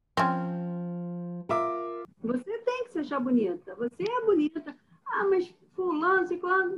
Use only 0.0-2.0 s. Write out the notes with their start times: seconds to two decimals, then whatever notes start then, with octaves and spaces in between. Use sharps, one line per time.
0.17 F3 C4 C#4
1.49 F4 A#4 E5 D6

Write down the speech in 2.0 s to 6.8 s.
Você tem que se achar bonita. Você é bonita. Ah, mas fulano, ciclano.